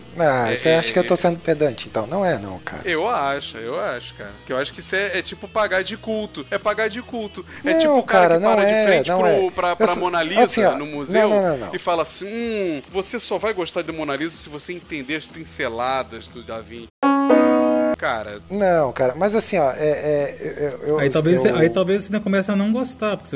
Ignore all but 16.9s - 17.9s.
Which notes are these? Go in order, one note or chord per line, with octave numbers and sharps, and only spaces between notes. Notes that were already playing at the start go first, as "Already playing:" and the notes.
C#4
B3 D#4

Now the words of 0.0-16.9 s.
Ah, é- você é- acha que eu tô é- sendo pedante, então? Não é, não, cara. Eu acho, eu acho, cara. Que eu acho que isso é, é tipo pagar de culto. É pagar de culto. é Não, tipo o cara, cara, que para de é, frente pro, é. pra, pra Mona Lisa assim, ó, no museu não, não, e fala assim: hum, você só vai gostar de Mona Lisa se você entender as pinceladas do Da Vinci.